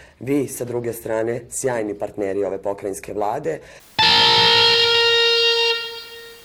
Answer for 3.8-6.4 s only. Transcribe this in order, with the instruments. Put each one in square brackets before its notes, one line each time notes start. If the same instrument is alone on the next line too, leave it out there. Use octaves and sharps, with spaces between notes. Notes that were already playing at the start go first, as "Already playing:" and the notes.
[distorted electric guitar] A#4 A5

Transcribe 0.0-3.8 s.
vi sa druge strane sjajni partneri ove pokrajinske vlade,